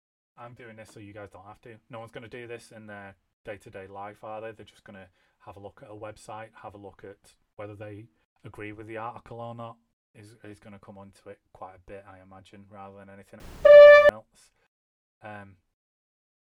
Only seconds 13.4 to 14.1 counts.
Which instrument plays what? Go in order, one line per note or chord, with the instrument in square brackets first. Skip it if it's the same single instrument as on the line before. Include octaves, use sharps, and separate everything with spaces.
[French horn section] D5